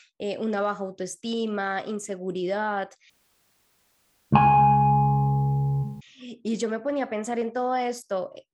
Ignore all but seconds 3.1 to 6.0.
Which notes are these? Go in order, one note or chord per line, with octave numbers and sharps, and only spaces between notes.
C#2 G#5